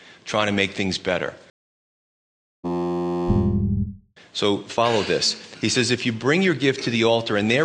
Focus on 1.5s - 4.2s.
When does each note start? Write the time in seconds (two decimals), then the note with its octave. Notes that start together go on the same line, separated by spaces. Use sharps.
2.64 F2
3.29 E1 G#2 G3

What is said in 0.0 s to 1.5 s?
trying to make things better